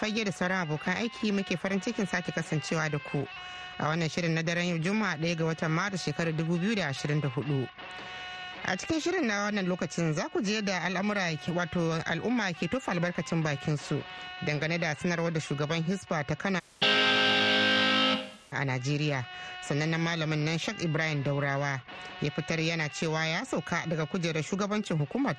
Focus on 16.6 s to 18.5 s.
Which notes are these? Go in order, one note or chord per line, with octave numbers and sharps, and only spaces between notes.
G#3 C4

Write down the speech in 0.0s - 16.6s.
fage da sauran abokan aiki muke farin cikin sake kasancewa da ku a wannan shirin na daren yau Juma'a ɗaya ga watan Maris shekarar 2024. a cikin shirin na wannan lokacin za ku je da al'amura wato al'umma ke tofa albarkacin bakin su dangane da sanarwar da shugaban hisba ta kana